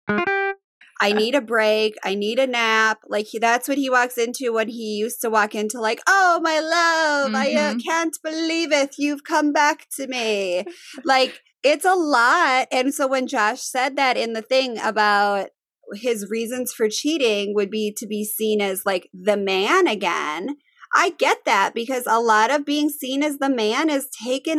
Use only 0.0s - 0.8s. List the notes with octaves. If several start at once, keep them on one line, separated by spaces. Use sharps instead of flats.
G#3
F4
G4